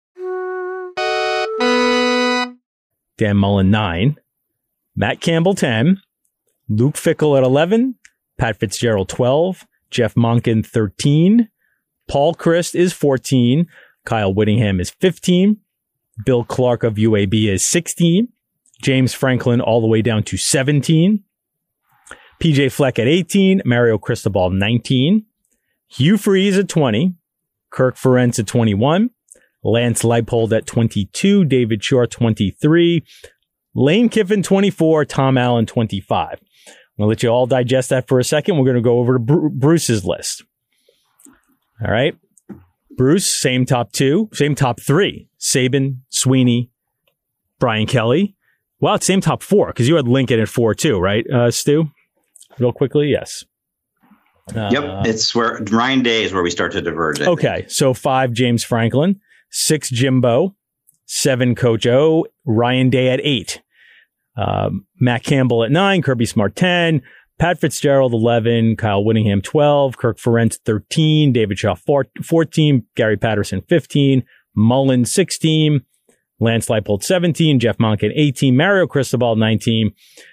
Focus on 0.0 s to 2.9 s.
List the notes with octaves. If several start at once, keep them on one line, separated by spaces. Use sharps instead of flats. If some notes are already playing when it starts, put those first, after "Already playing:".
F#4
F#4 A4 D#5
B3 F#5 B5 D#6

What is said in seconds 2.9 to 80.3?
Dan Mullen nine, Matt Campbell ten, Luke Fickell at eleven, Pat Fitzgerald twelve, Jeff Monken thirteen, Paul Chryst is 14. Kyle Whittingham is 15. Bill Clark of UAB is 16. James Franklin all the way down to 17. PJ Fleck at 18. Mario Cristobal 19. Hugh Freeze at 20. Kirk Ferentz at 21. Lance Leipold at 22. David Shaw 23. Lane Kiffin 24. Tom Allen 25. I'm going to let you all digest that for a second. We're going to go over to Bruce's list. All right. Bruce, same top two, same top three. Saban, Swinney, Brian Kelly. Wow, same top four because you had Lincoln at four too, right, uh, Stu? Real quickly, yes. Uh, yep, it's where Ryan Day is where we start to diverge. okay, so five James Franklin, six Jimbo, seven Coach O, Ryan Day at eight, um, Matt Campbell at nine, Kirby Smart ten, Pat Fitzgerald, 11, Kyle Whittingham, 12, Kirk Ferentz, 13, David Shaw, 14, Gary Patterson, 15, Mullen, 16, Lance Leipold 17, Jeff Monken 18, Mario Cristobal 19,